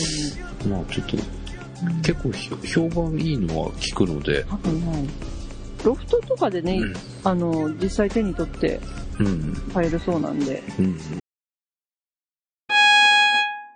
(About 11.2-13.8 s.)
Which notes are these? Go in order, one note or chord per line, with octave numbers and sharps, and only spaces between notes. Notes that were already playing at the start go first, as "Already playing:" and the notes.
G#5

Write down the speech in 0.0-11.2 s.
まあちょっとうん結構ひ評判いいのは聞くので。ロフトとかでね、うんあの、実際手に取ってうん、買えるそうなんで、うん、